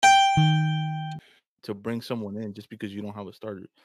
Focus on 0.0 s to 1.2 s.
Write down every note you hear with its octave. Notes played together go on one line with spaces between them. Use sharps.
G5
D#3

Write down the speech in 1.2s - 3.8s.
to bring someone in just because you don't have a starter.